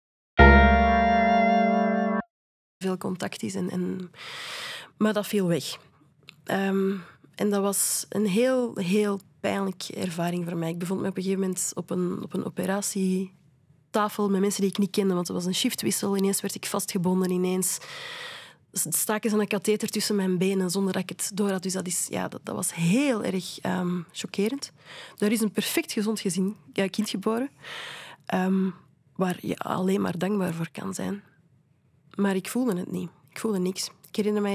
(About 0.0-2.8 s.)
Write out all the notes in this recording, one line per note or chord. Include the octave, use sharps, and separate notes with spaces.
C#2 G3 A3 A#4 F5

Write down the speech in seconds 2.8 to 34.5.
veel contact is. En, en, maar dat viel weg. Ehm, en dat was een heel, heel pijnlijke ervaring voor mij. Ik bevond me op een gegeven moment op een, op een operatietafel met mensen die ik niet kende, want het was een shiftwissel. Ineens werd ik vastgebonden, ineens staken ze een katheter tussen mijn benen zonder dat ik het door had. Dus dat, is, ja, dat, dat was heel erg ehm, chockerend. Daar is een perfect gezond gezin, ja, kind geboren, ehm, waar je alleen maar dankbaar voor kan zijn. Maar ik voelde het niet. Ik voelde niks. Ik herinner mij